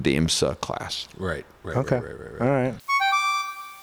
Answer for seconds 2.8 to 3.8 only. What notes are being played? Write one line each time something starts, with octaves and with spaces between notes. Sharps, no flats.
C#6
G5
D6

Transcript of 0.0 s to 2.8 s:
the IMSA class. Right. Right. Okay. Right. Right. Right. All right.